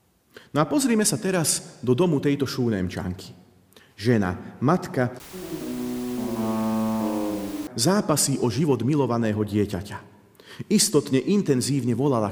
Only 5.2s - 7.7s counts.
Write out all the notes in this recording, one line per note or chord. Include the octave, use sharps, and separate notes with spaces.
F#3
E3
D#3
B2
A2
A#2
A2
G#2
G2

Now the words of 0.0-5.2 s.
No a pozrime sa teraz do domu tejto šúnemčanky. Žena, matka,